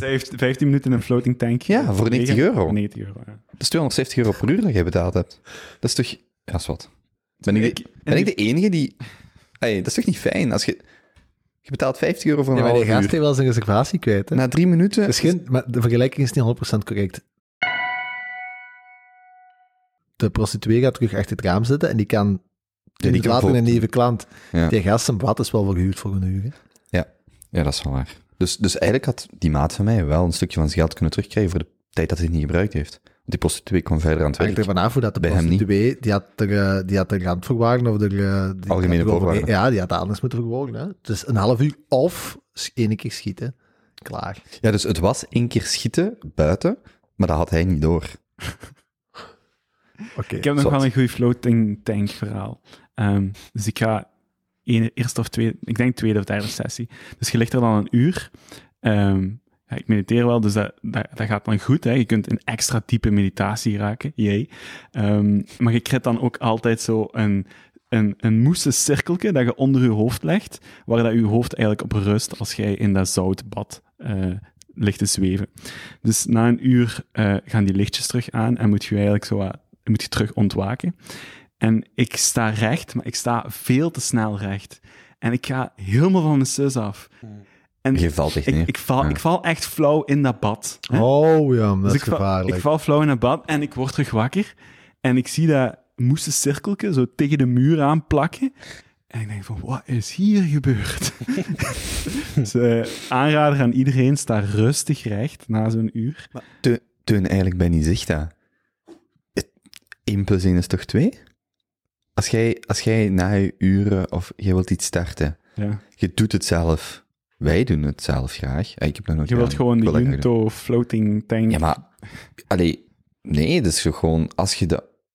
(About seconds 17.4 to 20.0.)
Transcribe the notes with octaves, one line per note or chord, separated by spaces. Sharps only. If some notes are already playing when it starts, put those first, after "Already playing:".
F#5 B5